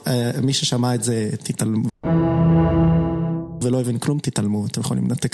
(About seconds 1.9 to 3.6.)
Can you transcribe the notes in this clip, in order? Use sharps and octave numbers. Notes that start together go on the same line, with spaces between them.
C2 F2 E3